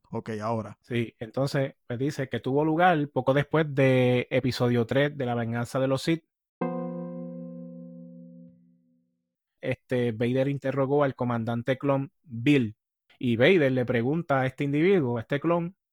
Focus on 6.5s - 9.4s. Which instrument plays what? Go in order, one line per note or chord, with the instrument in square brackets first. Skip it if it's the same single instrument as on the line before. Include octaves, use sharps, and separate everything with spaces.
[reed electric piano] F3 B3 C5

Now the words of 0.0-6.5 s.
Ok, ahora. Sí, entonces pues dice que tuvo lugar poco después de episodio 3 de la venganza de los Sith.